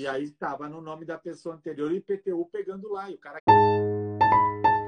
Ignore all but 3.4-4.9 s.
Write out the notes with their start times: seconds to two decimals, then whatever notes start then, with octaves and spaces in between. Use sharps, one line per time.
3.47 G#2 G#3 A5
4.21 A5
4.32 B5
4.64 A5